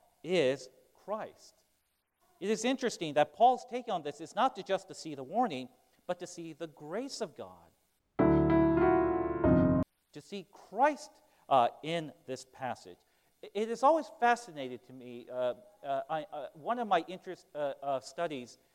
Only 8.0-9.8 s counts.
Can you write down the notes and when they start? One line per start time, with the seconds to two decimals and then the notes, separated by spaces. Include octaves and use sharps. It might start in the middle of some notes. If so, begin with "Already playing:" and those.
8.19 D2 D3 F#3 E4
8.50 E4
8.77 F4
8.81 E4 F#4
9.44 G1 F2 C3 F3 D#4 F4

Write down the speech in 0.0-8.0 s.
is Christ. It is interesting that Paul's take on this is not to just to see the warning, but to see the grace of God,